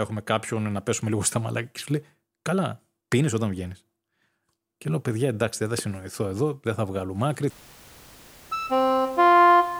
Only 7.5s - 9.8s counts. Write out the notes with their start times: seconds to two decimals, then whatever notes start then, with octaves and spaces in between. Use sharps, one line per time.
8.52 E6
8.71 C4
9.17 F4